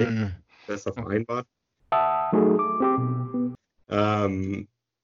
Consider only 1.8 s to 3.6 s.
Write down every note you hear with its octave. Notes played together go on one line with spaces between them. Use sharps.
E5 F#5 A5 D#6 E6
F#3 A3 D#4 F#4 G#4 A4
D6
C4 G4 D6
B2
B3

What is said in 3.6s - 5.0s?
Ähm,